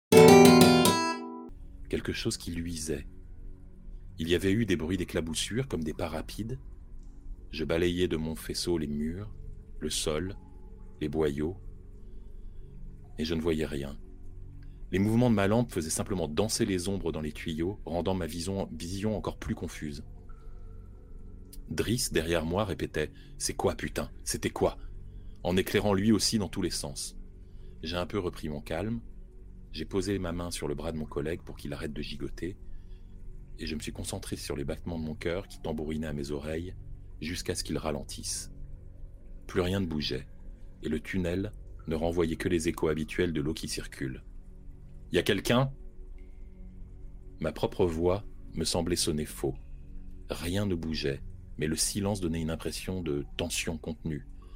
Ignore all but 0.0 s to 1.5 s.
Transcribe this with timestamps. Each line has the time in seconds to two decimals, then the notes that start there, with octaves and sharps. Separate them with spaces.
0.12 E2 B2 A4
0.28 G4
0.45 F4
0.61 F4
0.85 E4